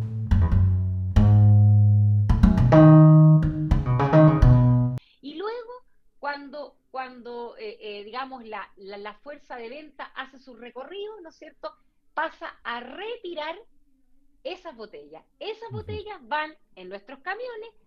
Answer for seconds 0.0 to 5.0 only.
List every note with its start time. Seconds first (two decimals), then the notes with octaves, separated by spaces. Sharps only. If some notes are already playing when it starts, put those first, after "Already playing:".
Already playing: A2
0.31 F#2
0.41 E2
0.52 F#2
1.16 G#2
2.29 A2
2.43 F#2
2.57 B2
2.72 D#3
3.43 D#3
3.71 C#3
3.86 B2
3.99 C#3
4.13 D#3
4.27 C#3
4.42 B2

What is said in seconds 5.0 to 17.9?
Y luego, cuando, cuando digamos, la, la, fuerza de venta hace su recorrido, ¿no es cierto?, pasa a retirar esas botellas. Esas botellas van en nuestros camiones